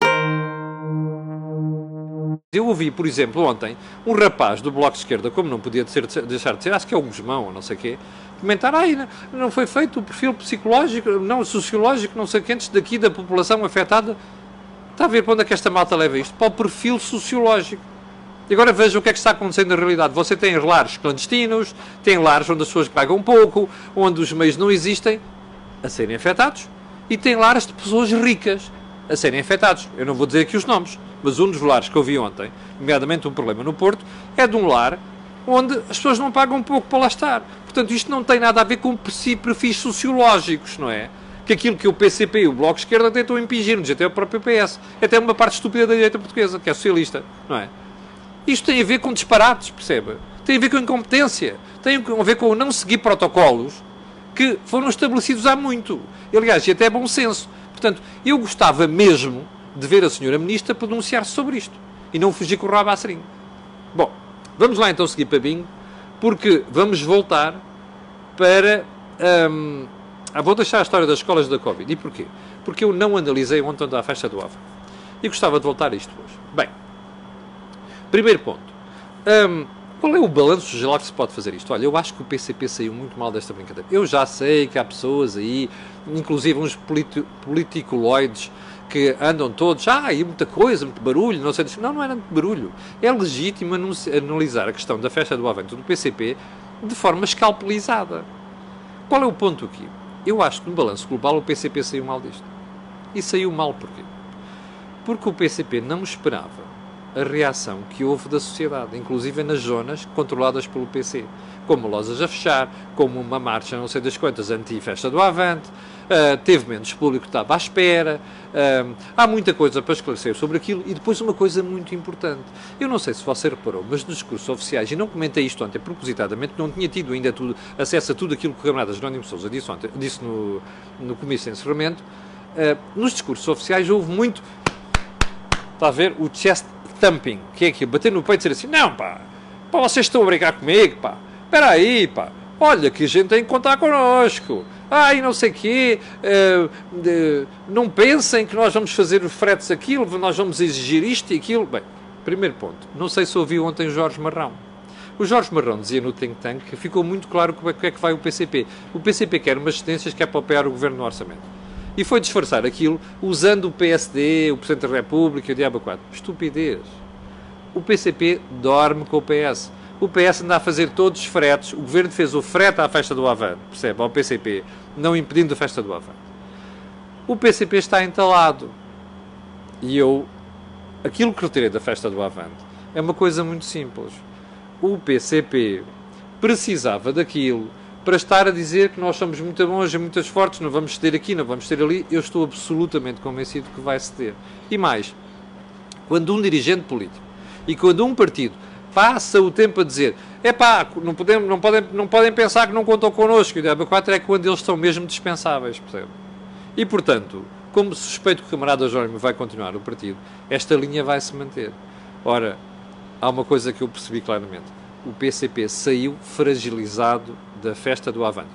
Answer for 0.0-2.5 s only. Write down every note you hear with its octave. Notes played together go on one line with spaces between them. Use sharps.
D#3 A#4 C5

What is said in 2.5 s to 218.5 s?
Eu ouvi, por exemplo, ontem, um rapaz do Bloco de Esquerda, como não podia ser, deixar de ser, acho que é o Guzmão, ou não sei o quê, comentar, ah, não foi feito o perfil psicológico, não sociológico, não sei o que, antes daqui da população afetada. Está a ver para onde é que esta malta leva isto? Para o perfil sociológico. E agora veja o que é que está acontecendo na realidade. Você tem lares clandestinos, tem lares onde as pessoas pagam pouco, onde os meios não existem, a serem afetados, e tem lares de pessoas ricas a serem afetados. Eu não vou dizer aqui os nomes, mas um dos lares que eu vi ontem, nomeadamente um problema no Porto, é de um lar onde as pessoas não pagam pouco para lá estar. Portanto, isto não tem nada a ver com perfis sociológicos, não é? Que aquilo que o PCP e o Bloco de Esquerda tentam impingir-nos, até o próprio PS. Até uma parte estúpida da direita portuguesa, que é socialista, não é? Isto tem a ver com disparates, percebe? Tem a ver com incompetência. Tem a ver com não seguir protocolos que foram estabelecidos há muito. Aliás, e até bom senso. Portanto, eu gostava mesmo de ver a senhora Ministra pronunciar-se sobre isto. E não fugir com o rabo à seringa. Bom, vamos lá então seguir para bingo, porque vamos voltar para... Hum, ah, vou deixar a história das escolas da Covid. E porquê? Porque eu não analisei ontem da festa do AVA. E gostava de voltar a isto hoje. Bem, Primeiro ponto. Um, qual é o balanço geral que se pode fazer isto? Olha, eu acho que o PCP saiu muito mal desta brincadeira. Eu já sei que há pessoas aí, inclusive uns politiculoides, que andam todos, ah, e muita coisa, muito barulho, não sei. Não, não era muito barulho. É legítimo analisar a questão da festa do Avento do PCP de forma escalpelizada. Qual é o ponto aqui? Eu acho que no balanço global o PCP saiu mal disto. E saiu mal porquê? Porque o PCP não esperava a reação que houve da sociedade, inclusive nas zonas controladas pelo PC, como lojas a fechar, como uma marcha não sei das quantas anti-festa do Avante, uh, teve menos público que estava à espera, uh, há muita coisa para esclarecer sobre aquilo e depois uma coisa muito importante. Eu não sei se você reparou, mas nos discursos oficiais, e não comentei isto ontem propositadamente, não tinha tido ainda tudo, acesso a tudo aquilo que o camarada Jerónimo Sousa disse, ontem, disse no, no comício de encerramento, uh, nos discursos oficiais houve muito, está a ver, o chest thumping, que é aquilo, bater no peito e dizer assim, não pá, pá, vocês estão a brigar comigo, pá, espera aí, pá, olha que a gente tem que contar connosco, ai, não sei o quê, uh, uh, não pensem que nós vamos fazer fretes aquilo, nós vamos exigir isto e aquilo. Bem, primeiro ponto, não sei se ouviu ontem Jorge Marrão. O Jorge Marrão dizia no think tank que ficou muito claro como é, que é vai o PCP. O PCP quer umas extensões que é para apoiar o governo no orçamento e foi disfarçar aquilo usando o PSD, o Presidente da República e o Diabo 4. Estupidez. O PCP dorme com o PS. O PS anda a fazer todos os fretes. O Governo fez o frete à festa do Avante, percebe? Ao PCP, não impedindo a festa do Avante. O PCP está entalado. E eu, aquilo que retirei da festa do Avante é uma coisa muito simples. O PCP precisava daquilo para estar a dizer que nós somos muito bons e muito fortes, não vamos ceder aqui, não vamos ceder ali, eu estou absolutamente convencido que vai ceder. E mais, quando um dirigente político e quando um partido passa o tempo a dizer é pá, não, podem, não, podem, não podem pensar que não contam connosco, e o 4 é quando eles são mesmo dispensáveis, percebe? E portanto, como suspeito que o camarada Jónimo vai continuar o partido, esta linha vai se manter. Ora, há uma coisa que eu percebi claramente: o PCP saiu fragilizado da festa do Avante.